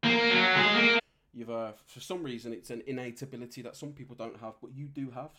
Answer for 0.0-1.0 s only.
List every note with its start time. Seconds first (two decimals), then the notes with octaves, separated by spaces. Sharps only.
0.04 A#3
0.30 F#3
0.56 G#3
0.74 A#3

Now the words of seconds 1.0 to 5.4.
you've uh, for some reason it's an innate ability that some people don't have, but you do have.